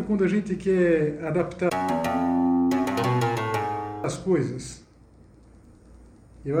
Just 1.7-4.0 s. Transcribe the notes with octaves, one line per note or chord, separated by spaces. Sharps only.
F#2
E2
F2
F#2
G2
A#2
B2
A#2
A2
G#2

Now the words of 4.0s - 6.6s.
as coisas. Eu